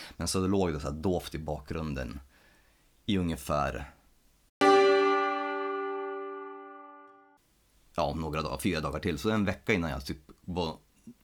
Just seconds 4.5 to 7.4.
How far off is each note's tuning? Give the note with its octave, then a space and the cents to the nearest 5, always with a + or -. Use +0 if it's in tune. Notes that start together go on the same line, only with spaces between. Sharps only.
D4 -30 G4 +0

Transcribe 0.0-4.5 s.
Men så låg det så här dovt i bakgrunden i ungefär